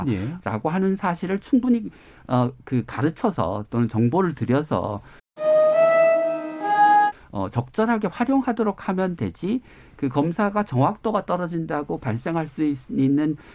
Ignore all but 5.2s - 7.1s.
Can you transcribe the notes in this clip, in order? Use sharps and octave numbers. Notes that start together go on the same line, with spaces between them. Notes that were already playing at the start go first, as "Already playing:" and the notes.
D#5
E5
D#4
G#4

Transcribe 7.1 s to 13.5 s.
어, 적절하게 활용하도록 하면 되지 그 검사가 정확도가 떨어진다고 발생할 수 있는